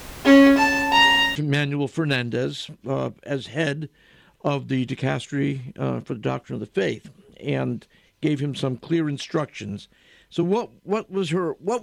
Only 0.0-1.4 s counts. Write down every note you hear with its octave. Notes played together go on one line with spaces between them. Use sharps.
C#4
A5
A#5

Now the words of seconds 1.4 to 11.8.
Manuel Fernandez uh, as head of the dicastery uh, for the doctrine of the faith, and gave him some clear instructions. So, what what was her? What